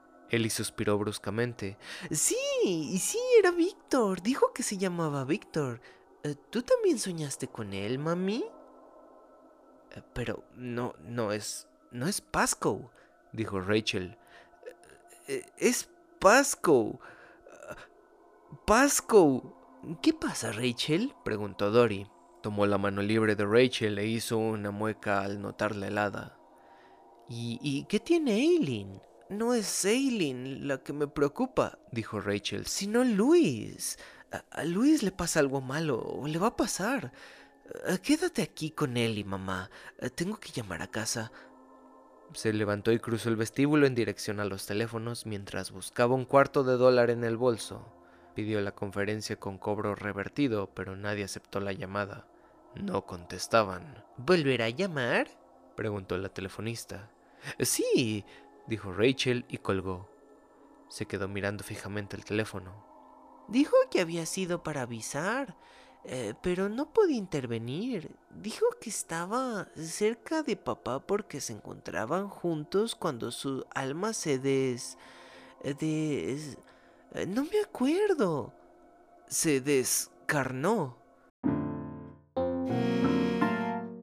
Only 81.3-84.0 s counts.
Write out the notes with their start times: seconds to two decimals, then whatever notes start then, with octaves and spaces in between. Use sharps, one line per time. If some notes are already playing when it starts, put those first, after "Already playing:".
81.43 F2 A2 D3
82.37 F2 C4
82.69 B1 E3 F#3 A#3 F#5
83.02 F2 D3 E6
83.41 A2 F5 A5 A#5 C6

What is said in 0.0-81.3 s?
Ellie suspiró bruscamente. Sí, sí, era Víctor. Dijo que se llamaba Víctor. Eh, ¿Tú también soñaste con él, mami? Eh, pero no, no es, no es Pasco, dijo Rachel. Eh, es Pasco. Pasco. ¿Qué pasa, Rachel? preguntó Dory. Tomó la mano libre de Rachel e hizo una mueca al notarla helada. ¿Y, ¿Y qué tiene Aileen? No es Aileen la que me preocupa, dijo Rachel, sino Luis. A, Luis le pasa algo malo, o le va a pasar. Quédate aquí con él y mamá. Tengo que llamar a casa. Se levantó y cruzó el vestíbulo en dirección a los teléfonos mientras buscaba un cuarto de dólar en el bolso. Pidió la conferencia con cobro revertido, pero nadie aceptó la llamada. No contestaban. ¿Volverá a llamar? preguntó la telefonista. Sí, dijo Rachel y colgó. Se quedó mirando fijamente el teléfono. Dijo que había sido para avisar, eh, pero no podía intervenir. Dijo que estaba cerca de papá porque se encontraban juntos cuando su alma se des... des... no me acuerdo. Se descarnó.